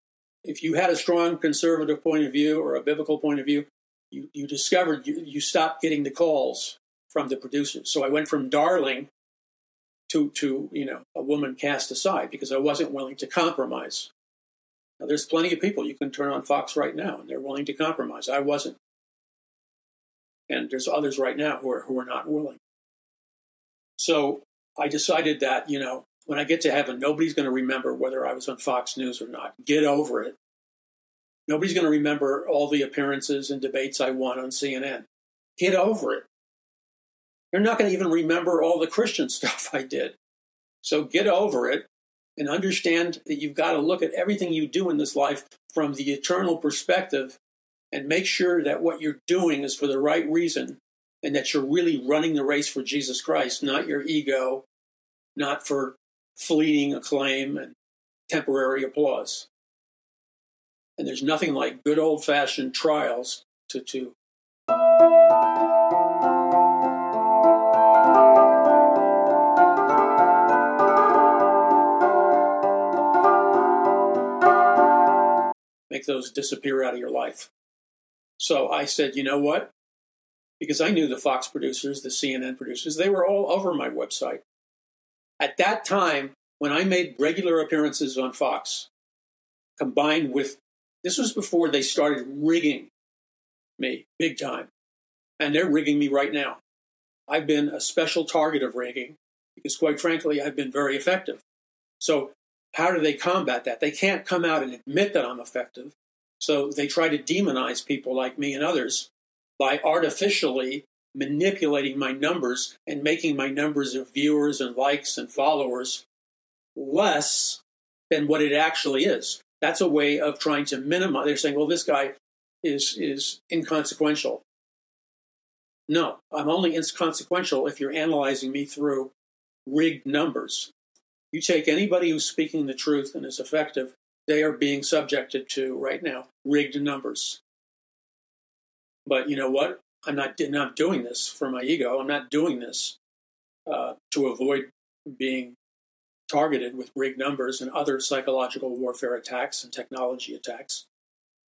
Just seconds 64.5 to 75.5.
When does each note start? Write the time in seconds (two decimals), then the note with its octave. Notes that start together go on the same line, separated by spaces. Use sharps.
64.68 B3 E5
64.99 E4 E5
65.30 B3 A5
65.42 G5
65.56 E4 A5
65.91 F3
66.22 C4 F4
66.52 F3
66.82 C4 F4
67.13 A3
67.43 C4 E4
67.73 A3 G5
67.94 F5
68.04 C4 E4
68.14 G4
68.35 G3 G4
68.65 D4 F4
68.96 G3
69.26 D4 F4
69.57 F3 F4
69.77 G4
69.88 B3 D4 A4
69.98 G4
70.18 F3 F4
70.48 B3 D4 B4
70.79 G3 G4
70.88 A4
70.97 G4
71.09 D4 F4
71.40 G3
71.70 D4 F4
72.01 G3 F4
72.32 D4 F4
72.63 G3
72.93 D4 F4
73.14 F4
73.23 G3 G4
73.53 B3 F4
73.85 G3
74.14 B3 F4
74.41 G3 F4 G4
74.76 B3 D4 F4
75.07 G3
75.37 F4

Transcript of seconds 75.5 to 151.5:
make those disappear out of your life. So I said, you know what? Because I knew the Fox producers, the CNN producers, they were all over my website. At that time, when I made regular appearances on Fox, combined with this was before they started rigging me big time. And they're rigging me right now. I've been a special target of rigging because, quite frankly, I've been very effective. So, how do they combat that? They can't come out and admit that I'm effective. So, they try to demonize people like me and others by artificially manipulating my numbers and making my numbers of viewers and likes and followers less than what it actually is. That's a way of trying to minimize. They're saying, well, this guy is, is inconsequential. No, I'm only inconsequential if you're analyzing me through rigged numbers. You take anybody who's speaking the truth and is effective, they are being subjected to right now rigged numbers. But you know what? I'm not, not doing this for my ego. I'm not doing this uh, to avoid being targeted with rigged numbers and other psychological warfare attacks and technology attacks.